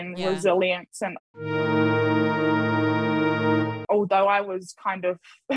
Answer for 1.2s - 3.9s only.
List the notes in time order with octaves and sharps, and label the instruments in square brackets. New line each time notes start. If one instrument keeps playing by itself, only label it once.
[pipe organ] A2 D#3 A#4